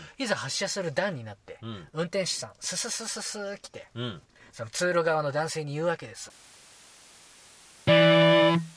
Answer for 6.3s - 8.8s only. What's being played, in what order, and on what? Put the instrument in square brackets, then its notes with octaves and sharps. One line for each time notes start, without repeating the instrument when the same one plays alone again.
[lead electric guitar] E3 [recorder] D5